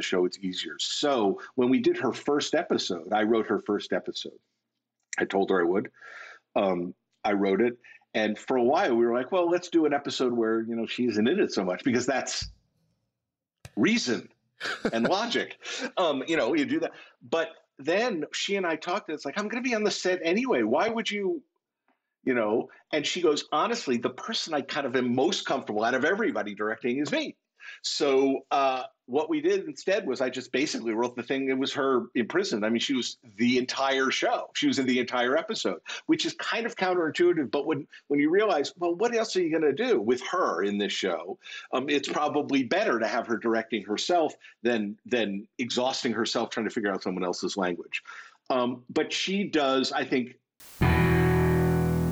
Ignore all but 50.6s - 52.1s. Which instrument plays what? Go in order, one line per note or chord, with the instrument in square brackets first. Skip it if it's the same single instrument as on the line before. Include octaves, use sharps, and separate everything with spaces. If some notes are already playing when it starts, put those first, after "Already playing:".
[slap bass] E2 B2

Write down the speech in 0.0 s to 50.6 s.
show, it's easier. So when we did her first episode, I wrote her first episode. I told her I would. Um, I wrote it, and for a while, we were like, well, let's do an episode where, you know, she isn't in it so much because that's reason and logic. Um, you know, you do that. But then she and I talked, and it's like, I'm going to be on the set anyway. Why would you, you know? And she goes, honestly, the person I kind of am most comfortable out of everybody directing is me. So uh, what we did instead was I just basically wrote the thing. It was her in prison. I mean, she was the entire show. She was in the entire episode, which is kind of counterintuitive. But when when you realize, well, what else are you going to do with her in this show? Um, it's probably better to have her directing herself than than exhausting herself trying to figure out someone else's language. Um, but she does. I think.